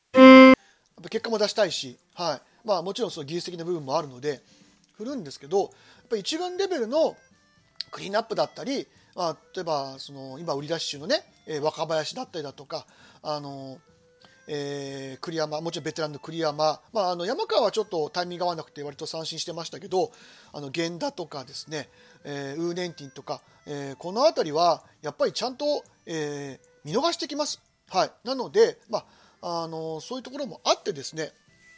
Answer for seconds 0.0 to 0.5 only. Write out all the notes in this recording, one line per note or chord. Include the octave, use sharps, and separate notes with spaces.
C4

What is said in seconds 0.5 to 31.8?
やっぱ結果も出したいし、はいまあ、もちろんその技術的な部分もあるので振るんですけどやっ ぱ1軍レベルの クリーンアップだったりまあ、例えばその今売り出し中のね、えー、若林だったりだとかあのえー、栗山、もちろんベテランの栗山、まあ、あの山川はちょっとタイミング合わなくて割と三振してましたけど、あの源田とかですね、えー、ウーネンティンとか、えー、この辺りはやっぱりちゃんと、えー、見逃してきます。はい、なので、まあ、あのそういうところもあってですね